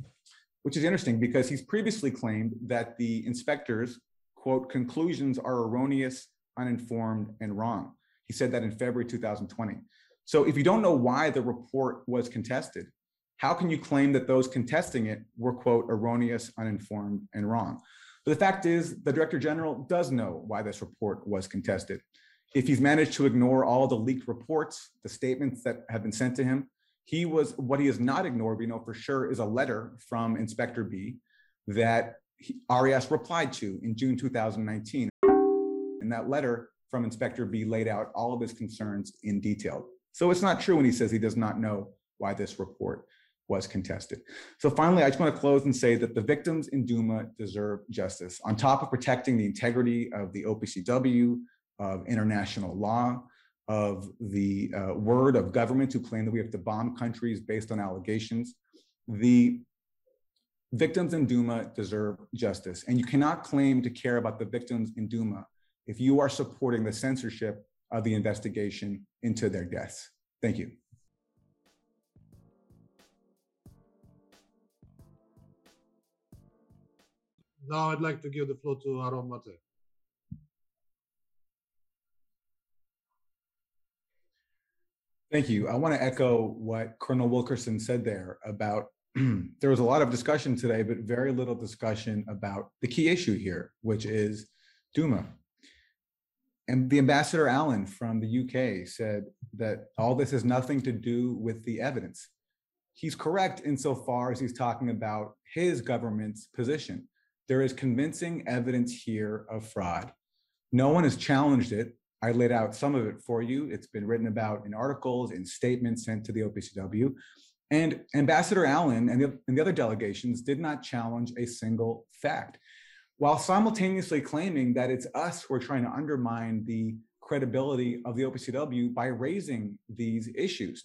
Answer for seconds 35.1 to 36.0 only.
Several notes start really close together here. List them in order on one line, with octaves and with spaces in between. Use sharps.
G4 D#4 C#4